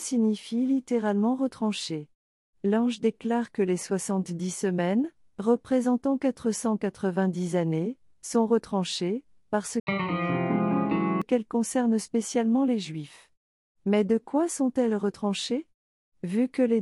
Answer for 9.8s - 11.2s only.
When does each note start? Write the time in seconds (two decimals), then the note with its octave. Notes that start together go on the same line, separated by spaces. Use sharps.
9.88 G3
9.99 F#3
10.09 E3 F3
10.29 C3
10.50 G#3
10.71 C#4
10.91 E3 F#3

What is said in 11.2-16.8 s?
qu'elles concernent spécialement les Juifs. Mais de quoi sont-elles retranchées? Vu que les